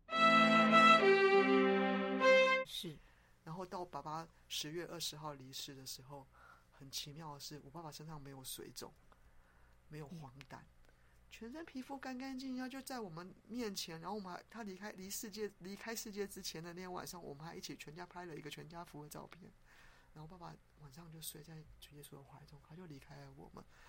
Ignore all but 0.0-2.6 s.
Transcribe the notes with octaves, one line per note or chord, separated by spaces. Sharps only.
E3 A3 C4 E5
E5
G4
G3 C4
C5